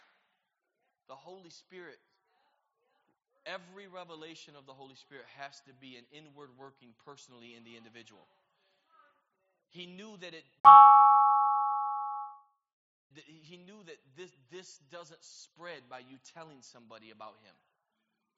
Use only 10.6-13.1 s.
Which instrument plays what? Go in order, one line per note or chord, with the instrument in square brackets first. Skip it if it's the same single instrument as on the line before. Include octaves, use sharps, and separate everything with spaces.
[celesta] G#5 C#6 D6 E6